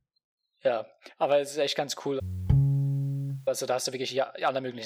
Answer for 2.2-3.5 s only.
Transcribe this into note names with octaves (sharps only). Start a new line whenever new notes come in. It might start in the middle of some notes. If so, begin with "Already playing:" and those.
Already playing: F#2
C#3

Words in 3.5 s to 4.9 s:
Also da hast du wirklich ja, alle möglichen.